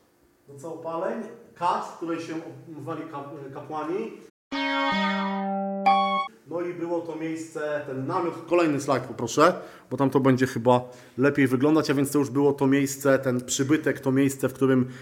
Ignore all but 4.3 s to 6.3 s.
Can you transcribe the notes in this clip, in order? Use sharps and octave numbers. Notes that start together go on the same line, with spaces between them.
C#4 D#4
G3
G5 C#6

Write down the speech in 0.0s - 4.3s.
do całopaleń, kat, której się umywali kap- kapłani.